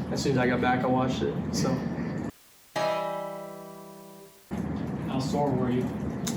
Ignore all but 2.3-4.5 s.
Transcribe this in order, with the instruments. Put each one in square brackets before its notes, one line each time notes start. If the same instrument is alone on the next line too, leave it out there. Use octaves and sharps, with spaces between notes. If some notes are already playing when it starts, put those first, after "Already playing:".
[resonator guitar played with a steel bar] E3 G3 D#5 G#5